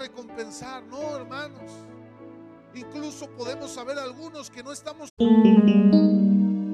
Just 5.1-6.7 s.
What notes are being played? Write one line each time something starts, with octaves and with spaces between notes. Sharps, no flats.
A3 A#3
G3
G#3
G3
D#4